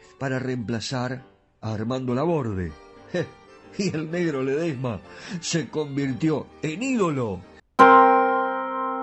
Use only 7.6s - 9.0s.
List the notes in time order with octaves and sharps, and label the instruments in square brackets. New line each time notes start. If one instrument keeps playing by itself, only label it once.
[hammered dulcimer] C4 A#4 C6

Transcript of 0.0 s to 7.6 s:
para reemplazar Armando Laborde. y el negro Ledesma se convirtió en ídolo